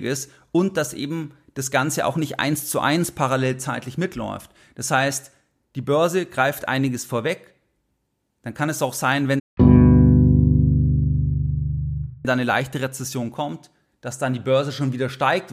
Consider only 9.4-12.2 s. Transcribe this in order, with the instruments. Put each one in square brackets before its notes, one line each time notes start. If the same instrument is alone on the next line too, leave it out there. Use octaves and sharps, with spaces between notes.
[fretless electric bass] D2 G2 B2